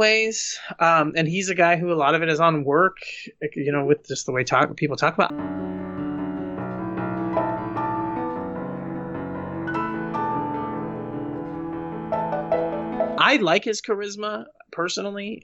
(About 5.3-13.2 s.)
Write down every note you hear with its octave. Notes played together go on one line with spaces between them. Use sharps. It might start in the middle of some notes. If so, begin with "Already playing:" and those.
Already playing: D3 D4
F#2
F#3
D4
D3
F#2
F#3
B1
A2
B1
E3
B5
B1 E5 A5
A2
B1 A5 D6
E3
B3
F#2
F#1
E3
B3
F#2
F#1
E3
F#6
A3 B5 E6
E2
E1 A5 D6
D3
A3
E2
E1
D3
E2
E3
E2
A3
E2 E5 A5
E3 D5 F#5
E2 B4 E5
A3 D5
B3
E5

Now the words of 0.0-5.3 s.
ways. Um, and he's a guy who a lot of it is on work, you know, with just the way talk people talk about.